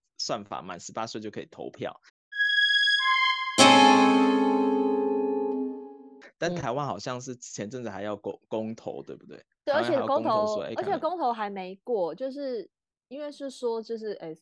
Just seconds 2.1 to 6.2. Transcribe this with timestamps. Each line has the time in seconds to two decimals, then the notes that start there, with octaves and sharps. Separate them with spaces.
2.32 G#6
2.99 C6
3.58 G#3 C4 C#4 G#4 A4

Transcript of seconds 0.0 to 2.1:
算法，满十八岁就可以投票，